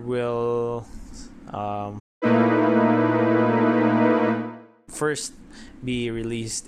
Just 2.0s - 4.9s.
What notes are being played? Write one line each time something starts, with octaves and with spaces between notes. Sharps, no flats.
A#2 A3 A#3 D#4 E4 B4